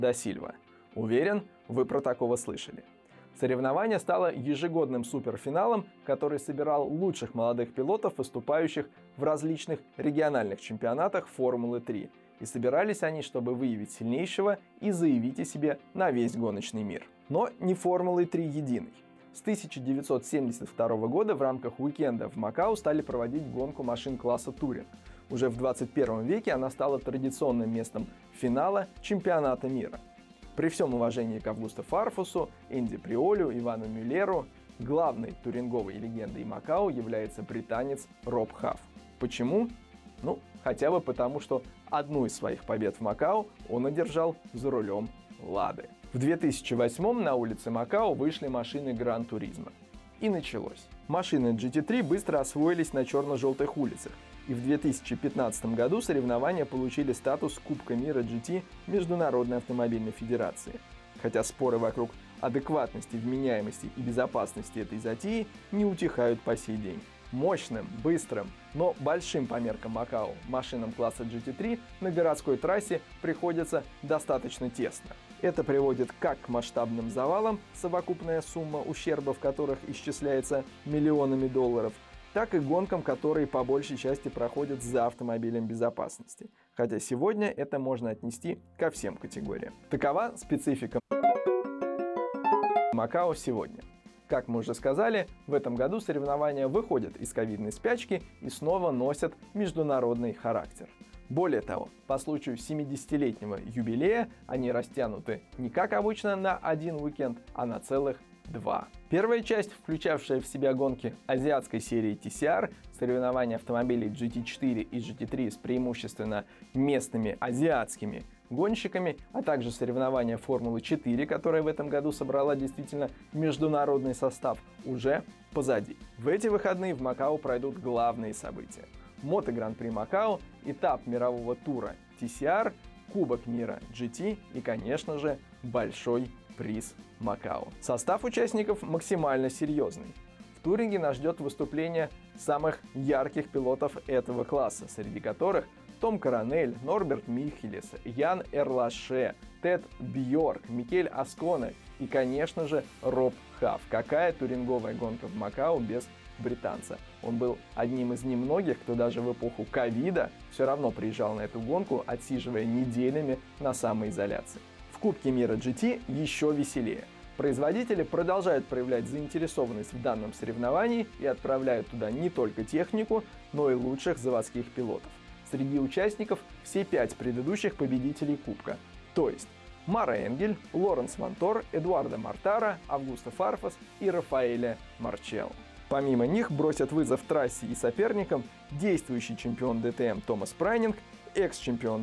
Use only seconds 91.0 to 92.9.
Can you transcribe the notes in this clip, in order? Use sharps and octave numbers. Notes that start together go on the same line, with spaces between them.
C#4 C#5
F5
B4
C#5
F#4 B4
C#4
F4 C#5
F4
B4
C#4
A5
G#4 B5
G#5
G#4
F5